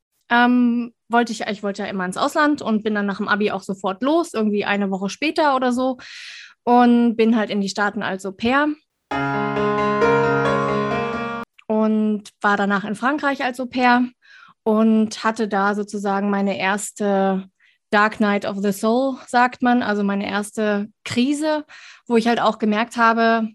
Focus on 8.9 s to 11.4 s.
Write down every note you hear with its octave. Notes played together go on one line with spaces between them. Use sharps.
C#3 G#4
G#3
G#3 G#4
G#3
C#3 A#4
C#3
G#3 C#5
G#3
A#3
A#3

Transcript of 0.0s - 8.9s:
ähm, wollte ich, ich wollte ja immer ins Ausland und bin dann nach dem Abi auch sofort los, irgendwie eine Woche später oder so. Und bin halt in die Staaten als Au pair